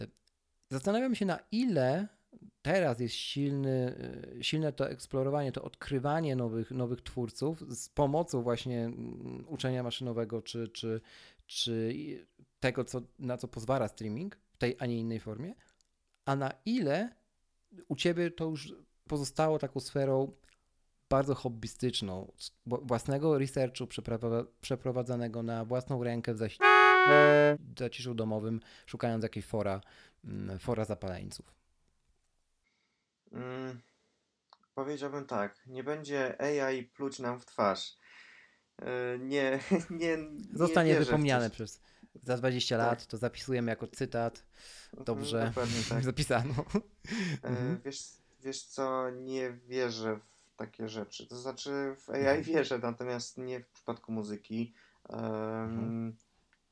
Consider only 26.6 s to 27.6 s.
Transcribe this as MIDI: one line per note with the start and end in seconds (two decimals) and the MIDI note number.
26.62 27.28 66
26.62 26.92 68
27.09 27.50 50